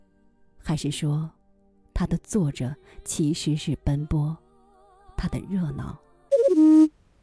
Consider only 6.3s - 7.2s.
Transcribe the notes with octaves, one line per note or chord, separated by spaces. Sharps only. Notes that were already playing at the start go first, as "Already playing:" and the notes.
C#5
A#4
C#5
F#4
D#4